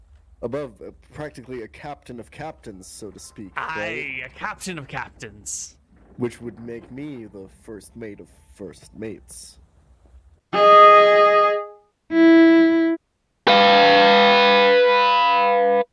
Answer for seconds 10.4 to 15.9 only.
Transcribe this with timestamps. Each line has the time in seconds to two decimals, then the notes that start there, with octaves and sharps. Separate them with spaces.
10.53 G#4 D#5
12.13 E4
13.48 B4 F5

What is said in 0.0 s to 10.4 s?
above, uh, practically a captain of captains, so to speak. right? A captain of captains. Which would make me the first mate of first mates.